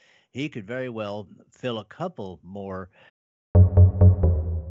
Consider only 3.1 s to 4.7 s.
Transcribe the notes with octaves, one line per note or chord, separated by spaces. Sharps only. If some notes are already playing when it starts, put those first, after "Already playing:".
F#2
F#2
F#2
E2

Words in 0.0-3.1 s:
he could very well fill a couple more